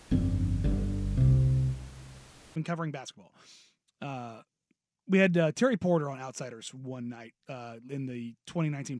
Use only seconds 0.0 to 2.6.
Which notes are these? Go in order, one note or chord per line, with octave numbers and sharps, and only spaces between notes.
G1 F2 D3 C4
G1 G2 D3
C2 C3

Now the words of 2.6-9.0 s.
and covering basketball. Uh, we had uh, Terry Porter on Outsiders one night uh, in the 2019